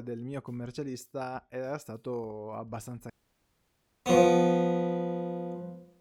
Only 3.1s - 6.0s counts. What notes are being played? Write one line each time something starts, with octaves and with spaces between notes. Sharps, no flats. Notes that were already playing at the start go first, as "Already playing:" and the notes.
F3 B3